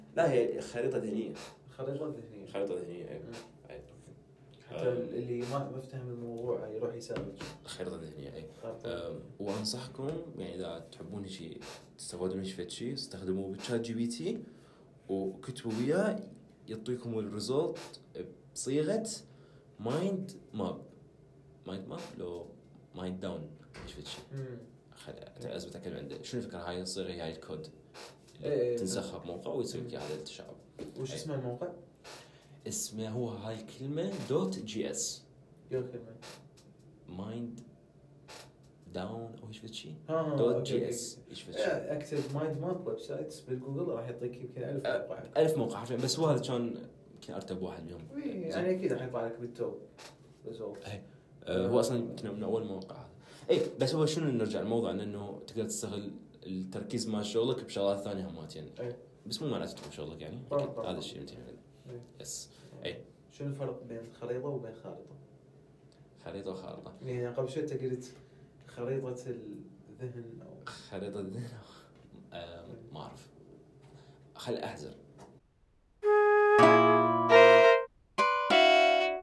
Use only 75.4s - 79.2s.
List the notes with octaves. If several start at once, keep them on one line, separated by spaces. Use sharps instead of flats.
G#4
A#2 E4
A#4 C5 E5
B4 D5 C6
D4 E4 F#4 E5 F5